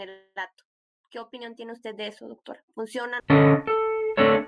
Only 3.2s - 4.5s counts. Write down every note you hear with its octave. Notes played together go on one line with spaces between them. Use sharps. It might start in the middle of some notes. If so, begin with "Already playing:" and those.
D3 C#4 A4 D#5
A4
A3 C4 D4 A4 C#5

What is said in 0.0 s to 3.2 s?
el dato. ¿Qué opinión tiene usted de eso, doctor? ¿Funciona,